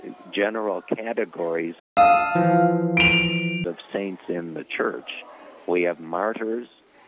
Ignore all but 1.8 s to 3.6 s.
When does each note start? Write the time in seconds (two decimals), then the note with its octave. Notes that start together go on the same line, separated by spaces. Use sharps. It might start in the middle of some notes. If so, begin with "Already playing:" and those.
1.97 F5 A5 D#6 E6
2.35 E3 F3
2.97 D7 F7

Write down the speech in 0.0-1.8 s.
general categories